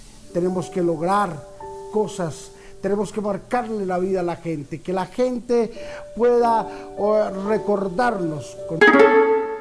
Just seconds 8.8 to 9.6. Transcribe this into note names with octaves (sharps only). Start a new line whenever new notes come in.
G#4
D#4
C#4
A4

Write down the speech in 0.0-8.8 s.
Tenemos que lograr cosas. Tenemos que marcarle la vida a la gente, que la gente pueda recordarnos con